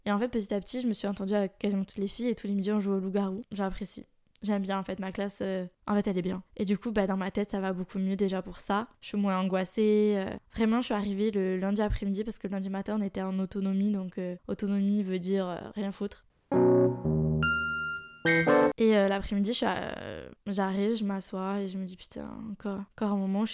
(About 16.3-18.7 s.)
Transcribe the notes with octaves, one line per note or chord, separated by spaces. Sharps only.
B2 F#3 C#4
D#2
F6
E3 G6 A#6 C7 C#7
B3 D4 A4 C5 D5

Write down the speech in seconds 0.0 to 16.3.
Et en fait, petit à petit, je me suis entendue avec quasiment toutes les filles et tous les midis, on joue au loup-garou. J'apprécie. J'aime bien en fait ma classe, euh, en fait elle est bien. Et du coup bah dans ma tête ça va beaucoup mieux déjà pour ça. Je suis moins angoissée. Euh. Vraiment je suis arrivée le lundi après-midi parce que le lundi matin on était en autonomie donc euh, autonomie veut dire rien foutre.